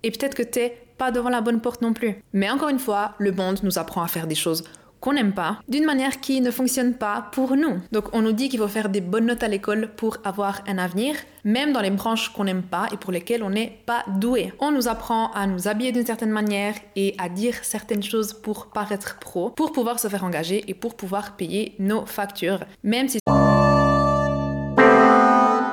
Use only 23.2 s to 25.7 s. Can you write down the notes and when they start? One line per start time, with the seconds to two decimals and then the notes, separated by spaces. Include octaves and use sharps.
23.27 C#2 D5 A5
24.77 A3 B3 C4 G4 A4 B4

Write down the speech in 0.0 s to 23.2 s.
Et peut-être que tu n'es pas devant la bonne porte non plus. Mais encore une fois, le monde nous apprend à faire des choses n'aime pas, d'une manière qui ne fonctionne pas pour nous. Donc on nous dit qu'il faut faire des bonnes notes à l'école pour avoir un avenir, même dans les branches qu'on n'aime pas et pour lesquelles on n'est pas doué. On nous apprend à nous habiller d'une certaine manière et à dire certaines choses pour paraître pro, pour pouvoir se faire engager et pour pouvoir payer nos factures, même si